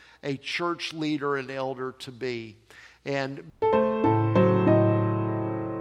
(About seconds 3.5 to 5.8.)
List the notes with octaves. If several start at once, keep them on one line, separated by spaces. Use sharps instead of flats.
A4
A3 C5
A2 A4
F#3 C5
A2 D#5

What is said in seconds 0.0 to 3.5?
a church leader, an elder to be. And